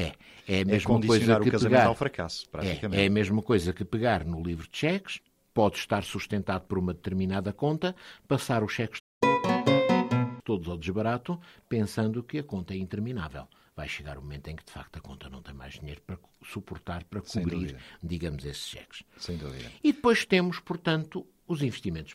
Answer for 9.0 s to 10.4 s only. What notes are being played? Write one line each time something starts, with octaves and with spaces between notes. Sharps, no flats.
C#3 B4
F#3 B3
C#3 C5
F#3 B3
B2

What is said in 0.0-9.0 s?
É, é a É mesma coisa condicionar que o casamento pegar, ao fracasso, praticamente. é, é a mesma coisa que pegar no livro de cheques, pode estar sustentado por uma determinada conta, passar os cheques